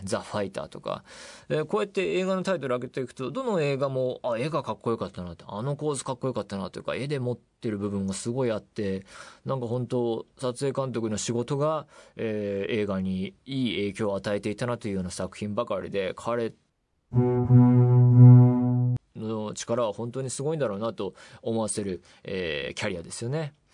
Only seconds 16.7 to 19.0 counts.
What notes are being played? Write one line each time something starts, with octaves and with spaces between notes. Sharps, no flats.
B2
B2
B2